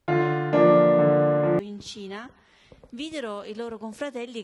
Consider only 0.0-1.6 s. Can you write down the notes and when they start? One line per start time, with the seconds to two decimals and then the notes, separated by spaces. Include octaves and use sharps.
0.08 D3 F4
0.53 F3 A#3 D4
0.98 D3
1.43 F3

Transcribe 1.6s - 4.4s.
in Cina videro i loro confratelli